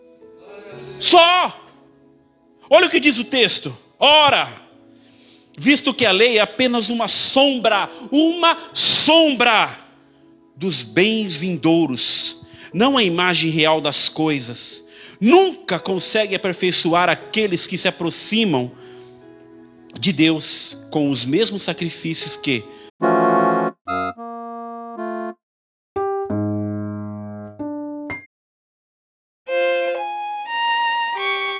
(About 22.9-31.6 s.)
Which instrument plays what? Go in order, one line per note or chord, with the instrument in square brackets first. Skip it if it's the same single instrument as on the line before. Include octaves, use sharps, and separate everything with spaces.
[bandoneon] E3 F3 A3 C#4 F4 F#4
F#2 F5 D#6 E6
A#3
A3 F4
[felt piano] G4
G#2
D4
C7
[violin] F4 C5
G#5
A#5
G4 C#6